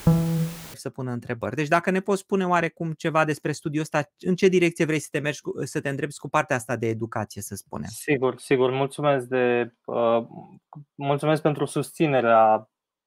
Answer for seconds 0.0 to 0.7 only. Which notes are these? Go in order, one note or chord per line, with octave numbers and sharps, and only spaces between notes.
E3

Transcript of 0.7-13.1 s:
să pună întrebări. Deci, dacă ne poți spune oarecum ceva despre studiul ăsta, în ce direcție vrei să te mergi, să te îndrepți cu partea asta de educație, să spunem? Sigur, sigur. Mulțumesc, de, uh, mulțumesc pentru susținerea Uh,